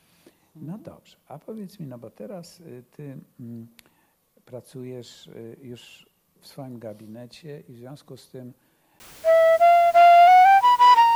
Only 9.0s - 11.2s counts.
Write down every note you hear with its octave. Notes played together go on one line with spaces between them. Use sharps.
E5
F5
F5
F#5
G5
B5
B5
A#5